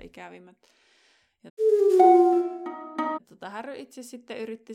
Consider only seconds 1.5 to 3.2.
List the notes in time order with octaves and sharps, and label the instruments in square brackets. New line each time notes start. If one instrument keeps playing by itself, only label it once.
[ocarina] A4
G#4
G4
F#4
[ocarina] F4 [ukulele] F#5
[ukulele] E4
D#4
D#4